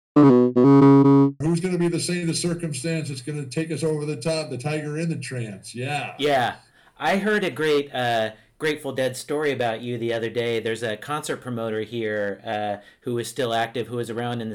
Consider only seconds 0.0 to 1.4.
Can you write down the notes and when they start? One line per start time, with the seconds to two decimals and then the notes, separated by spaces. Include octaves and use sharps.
0.16 D3
0.23 C#3
0.30 B2
0.56 B2
0.64 C#3
0.81 C#3
1.04 C#3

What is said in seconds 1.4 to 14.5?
Who's going to be the saint of circumstance that's going to take us over the top? The tiger in the trance. Yeah. Yeah. I heard a great uh, Grateful Dead story about you the other day. There's a concert promoter here uh, who is still active, who was around in the.